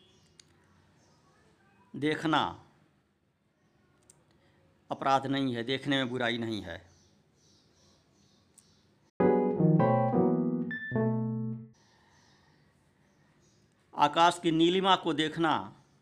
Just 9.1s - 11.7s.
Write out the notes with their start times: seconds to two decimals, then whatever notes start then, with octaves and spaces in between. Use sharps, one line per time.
9.20 F#3 G3 B3 D4 G#4 B4
9.57 D#3 F3 F#3
9.79 B2 A3 C5 C#5 G5 B5
10.13 E3 F#3 A#3 B3
10.71 A6
10.92 B2 A3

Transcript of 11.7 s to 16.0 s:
आकाश की नीलिमा को देखना